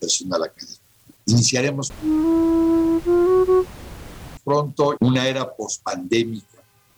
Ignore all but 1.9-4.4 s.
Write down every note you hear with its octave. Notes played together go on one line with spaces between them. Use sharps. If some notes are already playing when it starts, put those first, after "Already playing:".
D#4
E4
F4
F#4
F#4